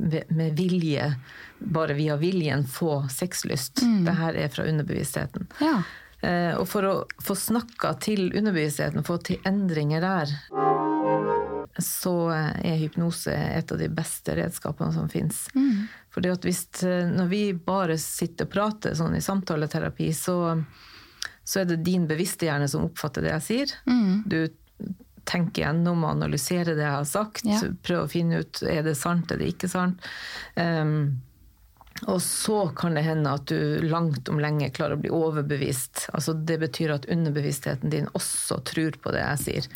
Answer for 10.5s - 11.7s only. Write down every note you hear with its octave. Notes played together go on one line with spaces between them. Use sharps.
D#3 C#4 F4 G4 G#4
D#4
D#3 G#3 D#4 C5
D2 G#4 A#4
D3